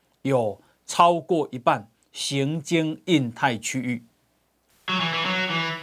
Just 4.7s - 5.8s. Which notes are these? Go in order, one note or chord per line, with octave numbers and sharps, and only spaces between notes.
F#3
E3
E3
F#3
E3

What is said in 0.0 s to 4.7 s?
有超过一半行经印太区域，